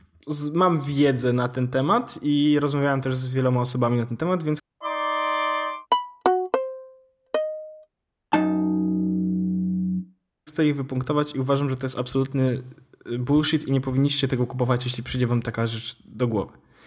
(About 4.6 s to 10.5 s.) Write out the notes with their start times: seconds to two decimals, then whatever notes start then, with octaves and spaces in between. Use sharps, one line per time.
4.83 D#4 D5 C6 D6
5.92 B5
6.26 F#4
6.54 C5
7.34 D#5
8.33 F#2 D#4 A5